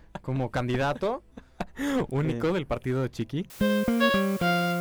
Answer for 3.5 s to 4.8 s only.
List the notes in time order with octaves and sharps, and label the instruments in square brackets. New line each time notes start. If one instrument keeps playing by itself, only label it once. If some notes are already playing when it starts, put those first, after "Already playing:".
[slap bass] G#3 [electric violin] C5
[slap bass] A#3
[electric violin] C#5
[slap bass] G3
[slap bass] F3 [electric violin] F5